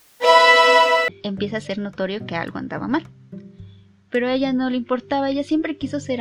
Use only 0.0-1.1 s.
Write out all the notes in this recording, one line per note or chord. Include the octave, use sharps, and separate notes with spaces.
B4 E5 B5